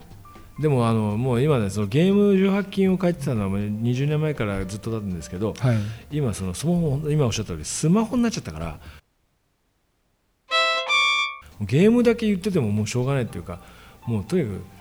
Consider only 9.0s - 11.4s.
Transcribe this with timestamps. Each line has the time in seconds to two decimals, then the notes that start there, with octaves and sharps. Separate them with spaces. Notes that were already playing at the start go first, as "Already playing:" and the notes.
10.50 C5 E5
10.89 C#6 D6